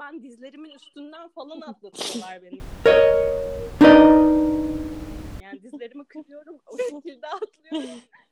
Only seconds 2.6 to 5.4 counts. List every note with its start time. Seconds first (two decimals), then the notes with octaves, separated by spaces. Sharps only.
2.86 A#4 C#5 D#5
3.81 D4 D#4 A#4 B4 D5 D#5